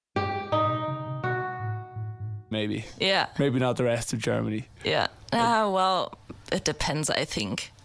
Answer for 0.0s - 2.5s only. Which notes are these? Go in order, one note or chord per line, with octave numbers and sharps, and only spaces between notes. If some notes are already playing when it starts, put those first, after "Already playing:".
G2 G4
A2 D#4
A#2
B2
C#3
C3
B2 F#4
A2
A2
G#2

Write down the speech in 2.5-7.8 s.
maybe. Yeah, Maybe not the rest of Germany. yeah. Ah, well, it depends. I think.